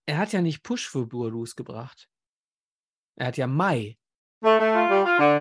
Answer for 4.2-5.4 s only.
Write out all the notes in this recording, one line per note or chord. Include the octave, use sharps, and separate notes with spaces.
A3
A3
F4
G3
F4
D3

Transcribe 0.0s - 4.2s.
Er hat ja nicht Push für Boadus gebracht. Er hat ja Mai